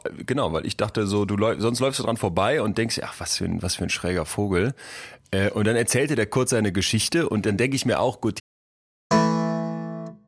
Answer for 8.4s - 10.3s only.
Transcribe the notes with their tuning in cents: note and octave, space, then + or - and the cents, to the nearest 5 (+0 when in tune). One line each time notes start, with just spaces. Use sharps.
E3 +0 A3 +0 B4 +0